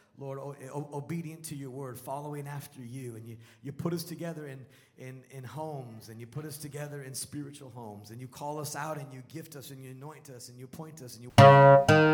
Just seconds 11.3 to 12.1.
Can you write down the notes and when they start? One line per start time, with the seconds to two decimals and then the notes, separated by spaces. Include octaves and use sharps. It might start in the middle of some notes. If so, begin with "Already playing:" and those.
11.38 C#3
11.89 D#3